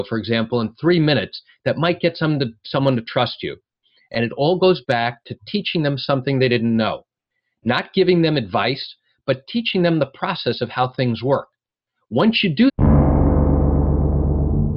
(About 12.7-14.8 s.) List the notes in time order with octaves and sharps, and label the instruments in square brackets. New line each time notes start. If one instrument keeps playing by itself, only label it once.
[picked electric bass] F#1 D2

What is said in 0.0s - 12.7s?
for example, in three minutes, that might get some to, someone to trust you. And it all goes back to teaching them something they didn't know. Not giving them advice, but teaching them the process of how things work. Once you do